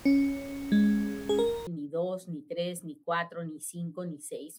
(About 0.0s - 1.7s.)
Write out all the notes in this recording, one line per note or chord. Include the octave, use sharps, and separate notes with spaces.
C#4
G#3
G#4
A#4